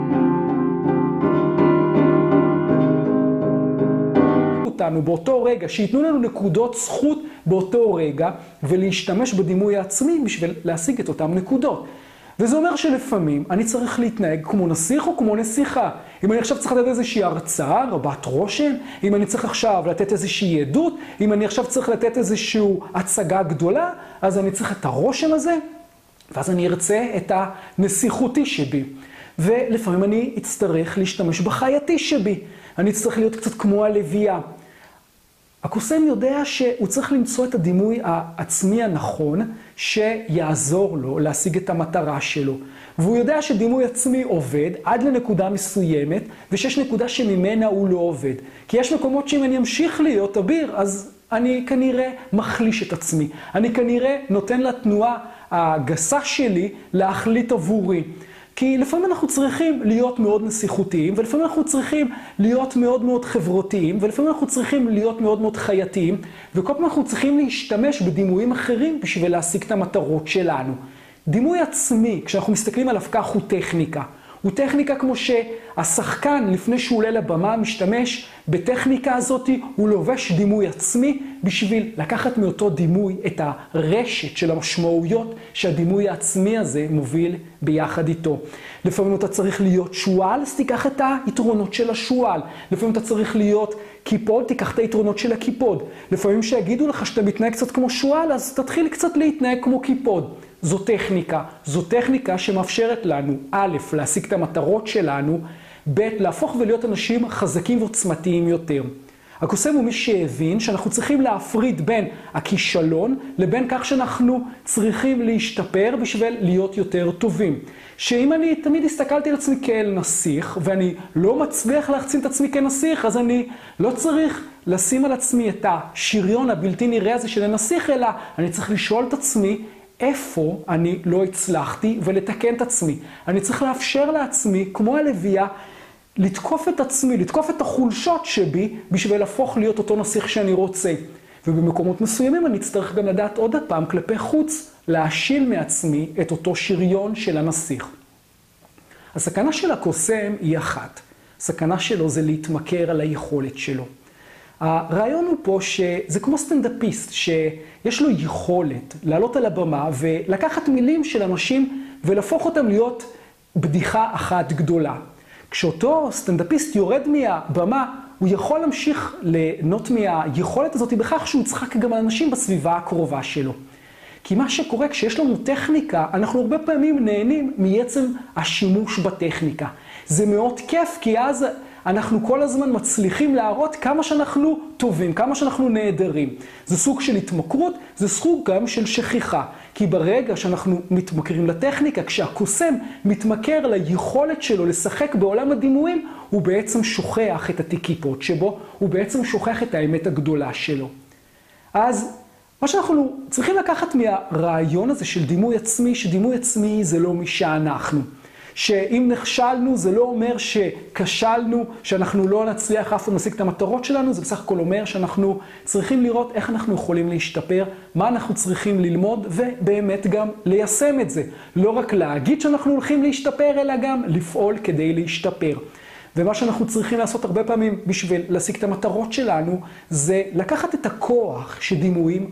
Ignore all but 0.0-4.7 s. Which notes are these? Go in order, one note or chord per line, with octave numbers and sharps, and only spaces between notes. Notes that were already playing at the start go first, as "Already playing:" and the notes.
Already playing: D3 F3 C4 G4
D3 F3 C4 G4
D3 F3 C4 G4
D3 F3 C4 G4
D#3 G3 D4 F4
D#3 G3 D4 F4
D#3 G3 D4 F4
D#3 G3 D4 F4
C3 D#3 G#3 C4
C3 D#3 G#3 C4
C3 D#3 G#3 C4
C3 D#3 G#3 C4
G2 D#3 B3 D4 G4